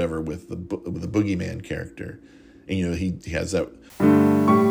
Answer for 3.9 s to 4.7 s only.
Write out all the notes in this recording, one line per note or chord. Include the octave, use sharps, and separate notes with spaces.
G2 D3 A3
A2 G3 C#6